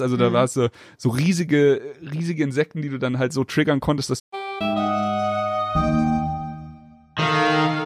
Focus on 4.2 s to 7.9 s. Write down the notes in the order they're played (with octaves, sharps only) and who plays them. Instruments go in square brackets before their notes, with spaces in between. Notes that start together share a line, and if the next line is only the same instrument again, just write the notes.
[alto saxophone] G4
[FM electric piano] G#2 [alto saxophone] E5
[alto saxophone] D#5 [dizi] F#5
[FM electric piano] D#2 [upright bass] A#3 [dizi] G5
[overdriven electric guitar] D#3 [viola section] A4 F5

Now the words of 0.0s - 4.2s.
Also da mhm. war es so, so riesige, riesige Insekten, die du dann halt so triggern konntest, dass